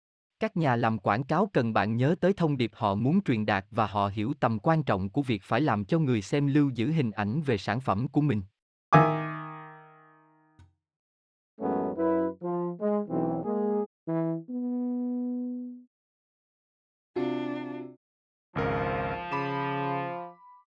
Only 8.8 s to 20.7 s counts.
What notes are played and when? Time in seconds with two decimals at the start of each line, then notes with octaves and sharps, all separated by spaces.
8.93 D#3 E5 G#5 D6
11.58 A1 F#2 G#3 A3 B3 C#4
11.95 F#2 E4 B4
12.41 F3
12.79 G#3
13.08 B1 E3 C4
13.43 G#3 A#3 G#4
14.08 E3
14.49 B3
17.16 C3 D4 F4 F#4
18.55 G#1 C#2 F3 A#4
19.32 C#3 B5 D6 E7